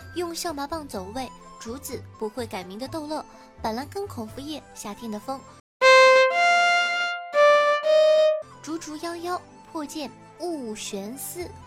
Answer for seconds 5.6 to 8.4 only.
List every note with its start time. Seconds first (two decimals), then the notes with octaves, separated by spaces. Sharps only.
5.83 C5
6.33 F5
7.35 D5
7.86 D#5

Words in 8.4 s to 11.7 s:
竹竹夭夭，破剑雾玄思，